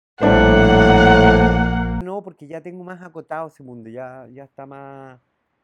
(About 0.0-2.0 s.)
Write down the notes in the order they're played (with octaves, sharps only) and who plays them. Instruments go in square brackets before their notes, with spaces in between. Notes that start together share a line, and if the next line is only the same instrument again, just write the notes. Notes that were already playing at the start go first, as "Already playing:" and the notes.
[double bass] A#1 A#3 [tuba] A2 [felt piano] G3 D4 C5 [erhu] F#5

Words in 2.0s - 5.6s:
no, porque ya tengo más acotado ese mundo, ya, ya está más...